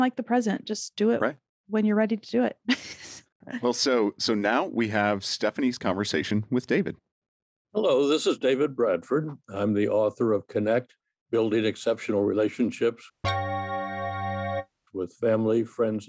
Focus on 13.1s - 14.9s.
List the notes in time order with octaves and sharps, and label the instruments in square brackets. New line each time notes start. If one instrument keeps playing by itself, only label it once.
[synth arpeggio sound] G2 C#5 F5 G5 C#6 A#6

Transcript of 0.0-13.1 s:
like the present. Just do it right. when you're ready to do it. well, so so now we have Stephanie's conversation with David. Hello, this is David Bradford. I'm the author of Connect: Building Exceptional Relationships